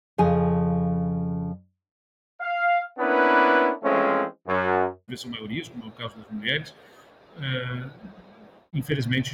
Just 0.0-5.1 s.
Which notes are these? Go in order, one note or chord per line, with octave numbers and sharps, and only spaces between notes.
F2 C#3 F3 G#4 G#5
F5
A#3 B3 C#4 D4 E4 B4
E3 F3 G#3 A3 C4 C#4
F#2